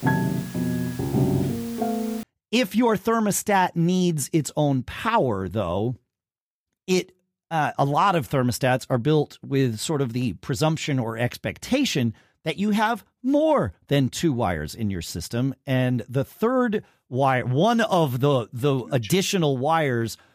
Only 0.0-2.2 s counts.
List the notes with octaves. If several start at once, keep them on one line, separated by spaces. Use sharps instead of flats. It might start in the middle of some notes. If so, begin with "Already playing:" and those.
F#1 B1 C3 D#3 A5 G#6
F2 B2
C#2
F#1 C#2 G2 C3 F#3
A#3
A3 B3 F5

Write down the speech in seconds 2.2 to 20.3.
if your thermostat needs its own power though, it uh, a lot of thermostats are built with sort of the presumption or expectation that you have more than two wires in your system. And the third wire, one of the, the additional wires